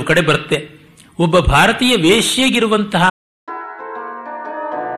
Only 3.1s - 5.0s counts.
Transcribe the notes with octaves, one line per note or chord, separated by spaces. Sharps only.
E4 F#4 G#4 A#4
A4 C5
A#3
D4
D4 D#4 G#4
B2 D3 E3 F3